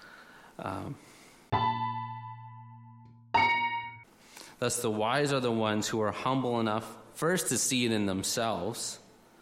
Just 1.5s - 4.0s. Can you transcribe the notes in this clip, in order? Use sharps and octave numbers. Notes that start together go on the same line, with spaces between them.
A#2 A5 B5
A#5 C#7